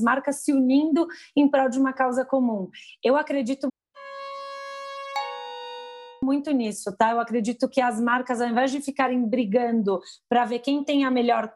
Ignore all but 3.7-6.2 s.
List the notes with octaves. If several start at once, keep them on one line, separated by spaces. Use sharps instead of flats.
C#5 C6
B4 G#5 A#5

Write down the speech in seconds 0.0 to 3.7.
marcas se unindo em prol de uma causa comum. Eu acredito